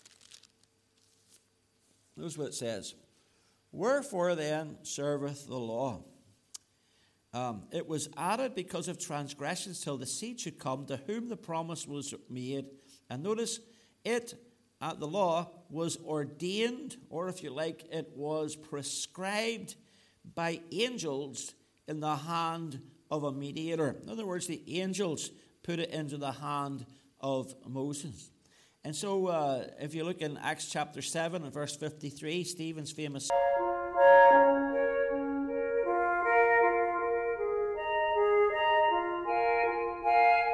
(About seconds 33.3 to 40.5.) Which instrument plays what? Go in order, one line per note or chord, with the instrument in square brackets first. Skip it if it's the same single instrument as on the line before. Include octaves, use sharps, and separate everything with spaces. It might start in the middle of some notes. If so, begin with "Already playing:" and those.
Already playing: [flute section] C#5 F5 A#5
F4
C#5 F5 A#5
C#4
A#4 C#5
C#4
A#4 C#5
F4
A#4 F5
F4
A#4 F5
G#4
D#5 A#5
G#4
D#5 A#5
F4
A#4 F5 G#5
F4
A#4 F5 G#5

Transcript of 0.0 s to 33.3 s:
Notice what it says Wherefore then serveth the law? Um, it was added because of transgressions till the seed should come to whom the promise was made. And notice, it, uh, the law, was ordained, or if you like, it was prescribed by angels in the hand of a mediator. In other words, the angels put it into the hand of Moses. And so, uh, if you look in Acts chapter 7 and verse 53, Stephen's famous